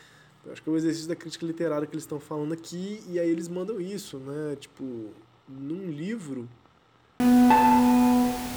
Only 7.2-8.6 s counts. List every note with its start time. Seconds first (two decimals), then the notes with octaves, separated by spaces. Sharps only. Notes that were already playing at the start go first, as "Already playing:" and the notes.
Already playing: B3
7.50 B3 A5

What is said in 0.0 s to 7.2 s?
eu acho que é o exercício da crítica literária que eles estão falando aqui, e aí eles mandam isso, né? Tipo, num livro.